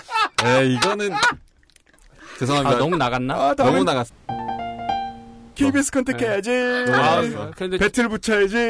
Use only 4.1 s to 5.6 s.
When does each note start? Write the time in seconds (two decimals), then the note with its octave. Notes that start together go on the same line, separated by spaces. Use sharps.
4.29 A#2 G5
4.39 A5
4.48 G5
4.59 F5
4.79 F5
4.89 G5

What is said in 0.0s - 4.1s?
에이, 이거는. 죄송합니다. 아, 너무 나갔나? 아, 너무 나갔어.